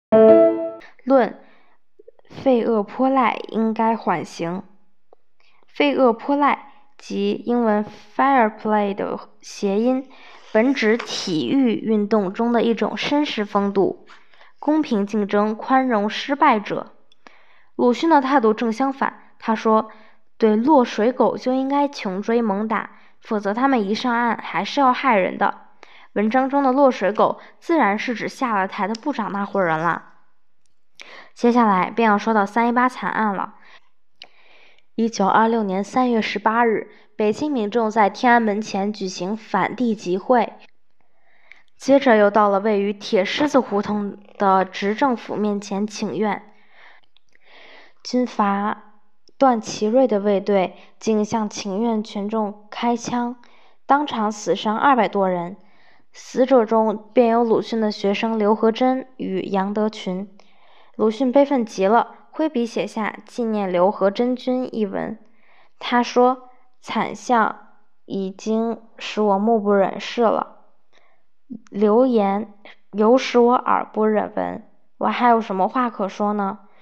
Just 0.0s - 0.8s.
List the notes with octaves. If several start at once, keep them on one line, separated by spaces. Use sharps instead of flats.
A3
E4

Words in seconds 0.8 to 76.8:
《论废恶泼赖应该缓刑》。废恶泼赖。即英文 “fire play” 的谐音，本指体育运动中的一种绅士风度，公平竞争，宽容失败者。鲁迅的态度正相反，他说：“对落水狗就应该穷追猛打，否则他们一上岸还是要害人的。”文章中的落水狗，自然是指下了台的部长那伙人了。接下来便要说到三一八惨案了。一九二六年三月十八日，北京民众在天安门前举行反帝集会，接着又到了位于铁狮子胡同的执政府面前请愿。军阀段祺瑞的卫队竟向请愿群众开枪，当场死伤二百多人，死者中便有鲁迅的学生刘和珍与杨德群。鲁迅悲愤极了。挥笔写下纪念刘和珍君一文，他说：“惨象已经使我目不忍视了，流言犹使我耳不忍闻。我还有什么话可说呢？